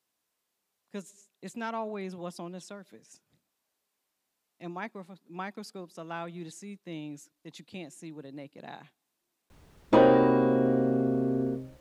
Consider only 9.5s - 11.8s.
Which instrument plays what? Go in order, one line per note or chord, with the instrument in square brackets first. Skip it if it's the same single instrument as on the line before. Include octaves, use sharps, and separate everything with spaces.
[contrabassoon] C3 [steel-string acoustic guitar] A#3 F#4 [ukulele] D#4 B5 [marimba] C5 C#5 G5